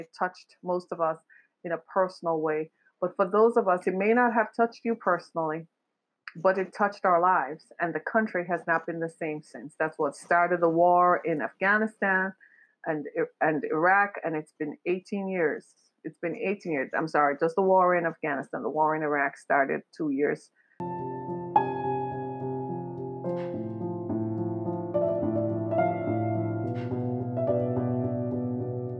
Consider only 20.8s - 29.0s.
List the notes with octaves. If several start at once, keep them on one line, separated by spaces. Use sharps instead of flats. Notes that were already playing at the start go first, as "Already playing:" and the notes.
Already playing: C3 F3 A5
C3
F3
C3 G#5
C3
C3
C3
F3
C3
F3 C5
A2
F3
A2
F3
F3
F3 D5
E5
D5
A2
D5
F3
E5
F3 F5
A2
F3
B2
B2
B2
E5
B2 D5
B2
B2
B2
B2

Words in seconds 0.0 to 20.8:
It touched most of us in a personal way. But for those of us, it may not have touched you personally, but it touched our lives, and the country has not been the same since. That's what started the war in Afghanistan and, and Iraq, and it's been 18 years It's been 18 years. I'm sorry, just the war in Afghanistan. The war in Iraq started two years